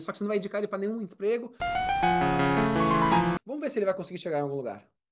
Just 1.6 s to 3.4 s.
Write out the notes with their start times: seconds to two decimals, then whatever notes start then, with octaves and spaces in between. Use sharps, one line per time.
1.61 F5
1.75 F#5
1.89 G5
2.03 F3 F#5 G#5
2.21 C#3
2.39 C#3
2.57 A3
2.76 E3 C#6
2.91 E3 C6
3.02 B5
3.12 F3 G#5 A#5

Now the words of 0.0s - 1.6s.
Só que você não vai indicar ele para nenhum emprego.